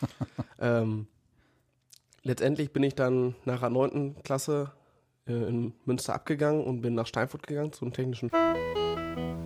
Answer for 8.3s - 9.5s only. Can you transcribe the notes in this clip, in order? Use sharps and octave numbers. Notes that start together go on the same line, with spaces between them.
E2 E4
B4
E3 G#4
E4
E2 B3